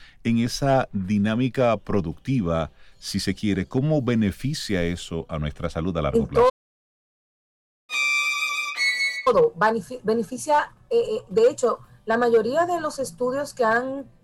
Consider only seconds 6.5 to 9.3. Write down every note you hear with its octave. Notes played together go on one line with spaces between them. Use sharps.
D6 D#6
B6 C#7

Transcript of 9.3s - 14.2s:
Todo, beneficia, eh, eh, de hecho, la mayoría de los estudios que han